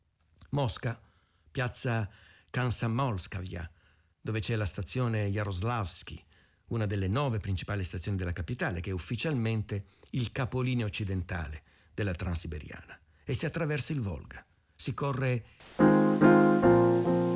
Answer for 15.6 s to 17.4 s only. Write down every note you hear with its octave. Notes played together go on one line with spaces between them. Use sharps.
D#3 G#3 C4 F4
D#3 G#3 C4 F4
A#2 F3 C4 F4
A#2 F3 C4 F4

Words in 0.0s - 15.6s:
Mosca, piazza Kansamolskaya, dove c'è la stazione Jaroslavsky, una delle nove principali stazioni della capitale, che è ufficialmente il capolinea occidentale della Transiberiana. E si attraversa il Volga. Si corre